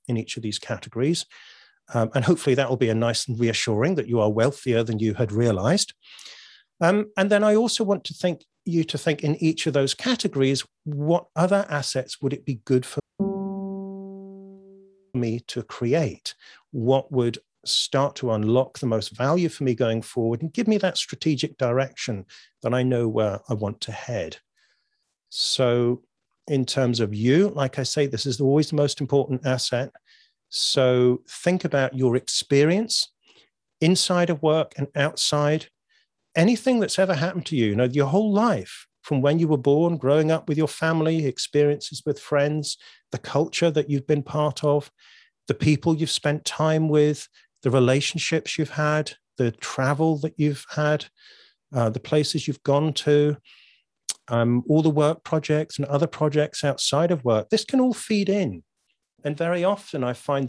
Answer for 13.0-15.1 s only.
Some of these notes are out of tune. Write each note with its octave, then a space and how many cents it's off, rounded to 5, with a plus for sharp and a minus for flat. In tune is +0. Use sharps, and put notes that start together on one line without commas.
G3 -20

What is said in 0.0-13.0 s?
in each of these categories. Um, and hopefully that will be a nice and reassuring that you are wealthier than you had realized. Um, and then I also want to think you to think in each of those categories, what other assets would it be good for